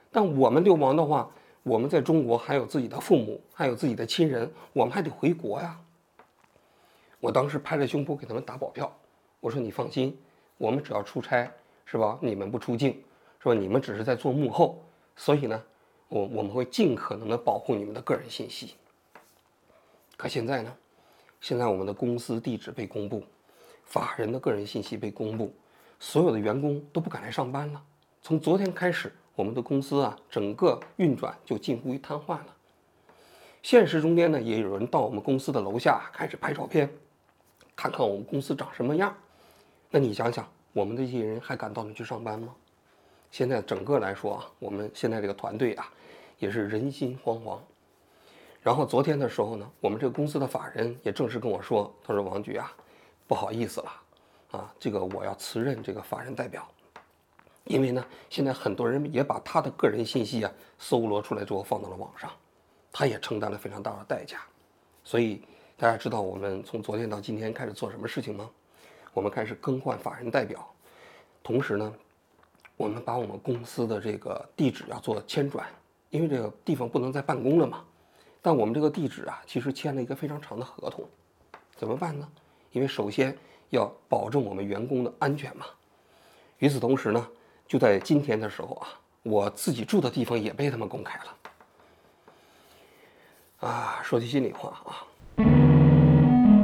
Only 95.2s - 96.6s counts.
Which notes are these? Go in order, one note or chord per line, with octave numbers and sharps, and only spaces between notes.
A3
E2 D3 B3
G#3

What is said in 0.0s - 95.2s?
但我们流亡的话，我们在中国还有自己的父母，还有自己的亲人，我们还得回国呀。我当时拍着胸脯给他们打保票，我说你放心，我们只要出差是吧？你们不出境是吧？你们只是在做幕后，所以呢，我我们会尽可能的保护你们的个人信息。可现在呢？现在我们的公司地址被公布，法人的个人信息被公布，所有的员工都不敢来上班了。从昨天开始，我们的公司啊，整个运转就近乎于瘫痪了。现实中间呢，也有人到我们公司的楼下开始拍照片，看看我们公司长什么样。那你想想，我们这些人还敢到那去上班吗？现在整个来说啊，我们现在这个团队啊，也是人心惶惶。然后昨天的时候呢，我们这个公司的法人也正式跟我说，他说王局啊，不好意思了，啊，这个我要辞任这个法人代表，因为呢，现在很多人也把他的个人信息啊搜罗出来之后放到了网上，他也承担了非常大的代价，所以大家知道我们从昨天到今天开始做什么事情吗？我们开始更换法人代表，同时呢，我们把我们公司的这个地址要做迁转，因为这个地方不能再办公了嘛。但我们这个地址啊，其实签了一个非常长的合同，怎么办呢？因为首先要保证我们员工的安全嘛。与此同时呢，就在今天的时候啊，我自己住的地方也被他们公开了。啊，说句心里话啊，